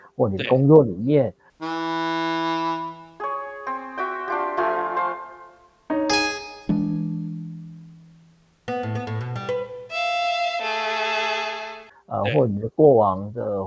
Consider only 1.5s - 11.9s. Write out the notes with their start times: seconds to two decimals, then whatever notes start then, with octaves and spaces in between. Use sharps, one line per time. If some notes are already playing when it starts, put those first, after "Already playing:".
1.62 E3
3.20 G#4 C#5
3.67 C4
3.98 F#4 E5 G5
4.28 D4 F4 G4
4.57 F3 A3 F4 G#5
4.96 C5 F5
5.90 D#4 C#5
6.10 G#4 G#5
6.69 E3 G#3 D4
8.68 B3
8.83 A2
8.95 B3
9.07 A2
9.21 B2
9.36 G3
9.49 B4
9.90 E5 F5
10.62 A3 G#4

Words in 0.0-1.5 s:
或你的工作里面，